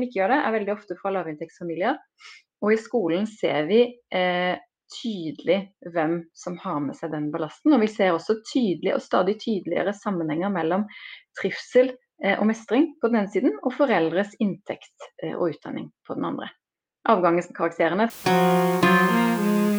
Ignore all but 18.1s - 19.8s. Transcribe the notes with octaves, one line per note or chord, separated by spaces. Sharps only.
F3 F#3 F#4
F3 F#3 F4
A#3
G#3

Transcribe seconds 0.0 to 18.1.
ikke gjør det, er veldig ofte fra lavinntektsfamilier. Og i skolen ser vi eh, tydelig hvem som har med seg den ballasten. Og vi ser også tydelig og stadig tydeligere sammenhenger mellom trivsel eh, og mestring på den ene siden, og foreldres inntekt eh, og utdanning på den andre. Avgangskarakterene